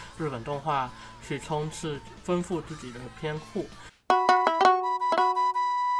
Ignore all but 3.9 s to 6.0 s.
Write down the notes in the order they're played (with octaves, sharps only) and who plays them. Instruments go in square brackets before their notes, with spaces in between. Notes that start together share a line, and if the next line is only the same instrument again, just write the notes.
[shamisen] F#4 [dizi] B5
[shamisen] F#4
E4
G4
[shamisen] F#4 [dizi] C#6
[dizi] B5
B5
[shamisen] E4
[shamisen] F#4 [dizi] B5
[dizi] B5
B5